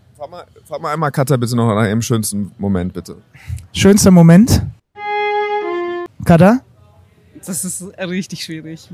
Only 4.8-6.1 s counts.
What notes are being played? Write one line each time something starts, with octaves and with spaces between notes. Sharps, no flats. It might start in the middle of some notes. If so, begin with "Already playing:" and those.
G#4
F4